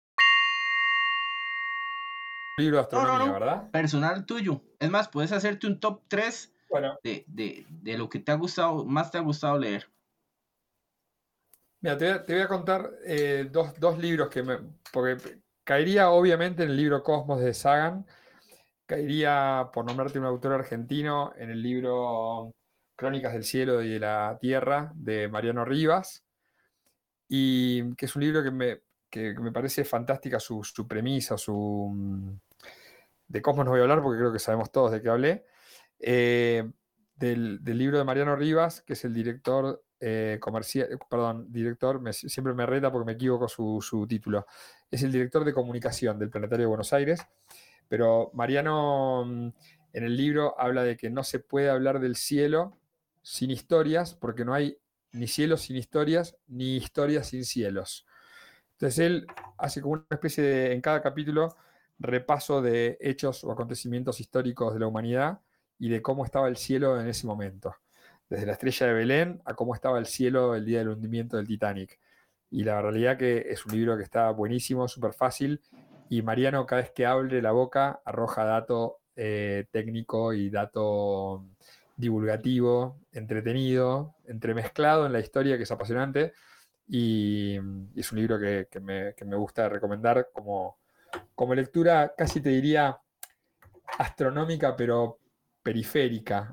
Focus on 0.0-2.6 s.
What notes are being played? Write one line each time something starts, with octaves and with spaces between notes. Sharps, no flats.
C#6 A#6 C7 F7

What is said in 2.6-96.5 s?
libro de astronomía, ¿verdad? Personal tuyo. Es más, puedes hacerte un top 3 de, lo que te ha gustado, más te ha gustado leer. Mira, te voy a, contar eh, dos, dos, libros que me. Porque Caería obviamente en el libro Cosmos de Sagan, caería, por nombrarte un autor argentino, en el libro Crónicas del Cielo y de la Tierra de Mariano Rivas, y que es un libro que me, me parece fantástica su, premisa, su... Mm, de Cosmos no voy a hablar porque creo que sabemos todos de qué hablé. Eh, del, libro de Mariano Rivas, que es el director eh, comercial, eh, perdón, director, siempre me reta porque me equivoco su, título, es el director de comunicación del Planetario de Buenos Aires, pero Mariano mm, en el libro habla de que no se puede hablar del cielo sin historias, porque no hay ni cielos sin historias, ni historias sin cielos. Entonces él hace como una especie de, en cada capítulo, repaso de hechos o acontecimientos históricos de la humanidad y de cómo estaba el cielo en ese momento desde la estrella de Belén a cómo estaba el cielo el día del hundimiento del Titanic. Y la realidad que es un libro que está buenísimo, súper fácil, y Mariano cada vez que hable la boca arroja dato eh, técnico y dato divulgativo, entretenido, entremezclado en la historia que es apasionante, y, es un libro que, me, gusta recomendar como, como lectura, casi te diría astronómica, pero periférica